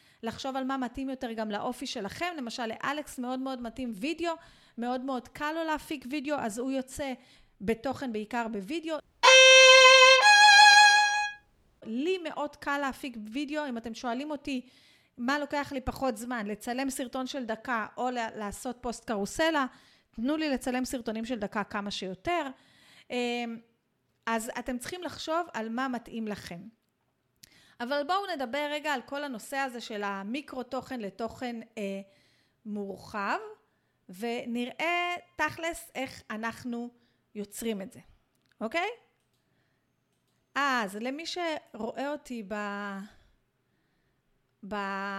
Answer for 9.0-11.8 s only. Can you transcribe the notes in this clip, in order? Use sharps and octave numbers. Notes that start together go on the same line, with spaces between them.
C5
G#5